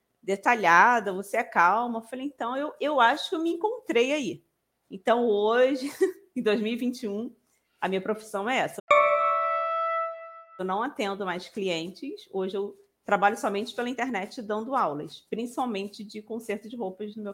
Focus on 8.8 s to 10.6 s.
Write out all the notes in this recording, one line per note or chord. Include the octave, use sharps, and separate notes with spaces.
D5 E5 C#6 D6